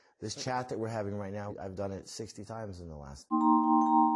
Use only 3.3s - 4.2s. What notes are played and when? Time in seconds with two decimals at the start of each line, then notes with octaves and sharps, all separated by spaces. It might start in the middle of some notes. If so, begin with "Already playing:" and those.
Already playing: A#3 D#4 G5 C6
3.41 A#5
3.64 G5
3.81 G5
3.86 A#5